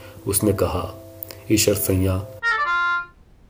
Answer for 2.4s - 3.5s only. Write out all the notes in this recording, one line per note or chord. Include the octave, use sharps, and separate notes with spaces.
A#4
A4
D5
F4